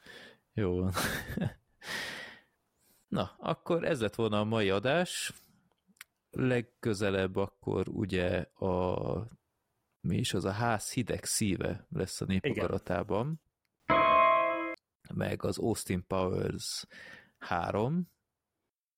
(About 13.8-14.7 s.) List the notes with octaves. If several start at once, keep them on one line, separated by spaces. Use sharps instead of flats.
E4 C5 D#5 C#6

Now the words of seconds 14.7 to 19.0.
meg az Austin Powers 3,